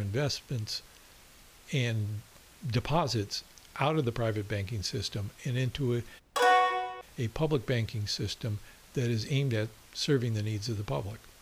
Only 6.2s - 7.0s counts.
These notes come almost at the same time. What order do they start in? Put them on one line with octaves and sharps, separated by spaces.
C#5 B4 F#4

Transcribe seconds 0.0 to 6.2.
investments and deposits out of the private banking system and into a,